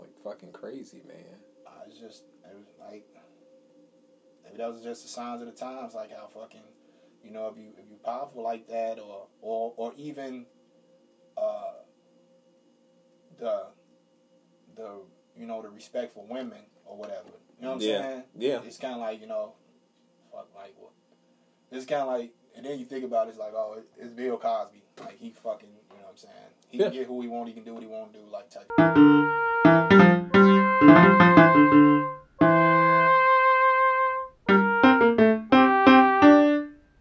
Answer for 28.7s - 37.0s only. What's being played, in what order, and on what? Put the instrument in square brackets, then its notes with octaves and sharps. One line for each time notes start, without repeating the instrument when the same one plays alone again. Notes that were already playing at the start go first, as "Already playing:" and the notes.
Already playing: [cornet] A#4
[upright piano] E3
D3
E3
G3
F3
[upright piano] G3 [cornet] C5
[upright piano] D3
E3
F3
G3
F3
E3
D3
D3
[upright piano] E3 [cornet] C5
[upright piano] G3 [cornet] A#4
[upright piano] C4
A#3
A3
[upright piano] C4 [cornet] G4
[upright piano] C4
D4